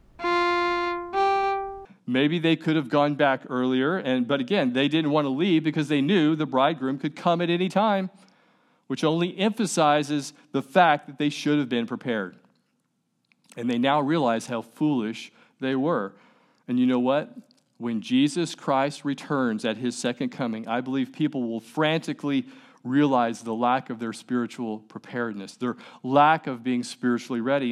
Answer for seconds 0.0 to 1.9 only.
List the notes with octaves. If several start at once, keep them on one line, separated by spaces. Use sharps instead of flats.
F4
G4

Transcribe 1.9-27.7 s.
Maybe they could have gone back earlier, and, but again, they didn't want to leave because they knew the bridegroom could come at any time, which only emphasizes the fact that they should have been prepared. And they now realize how foolish they were. And you know what? When Jesus Christ returns at his second coming, I believe people will frantically realize the lack of their spiritual preparedness, their lack of being spiritually ready.